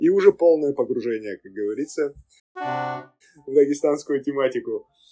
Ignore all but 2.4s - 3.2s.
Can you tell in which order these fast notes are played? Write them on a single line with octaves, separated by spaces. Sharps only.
F#4 D4 C3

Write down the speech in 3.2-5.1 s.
в дагестанскую тематику.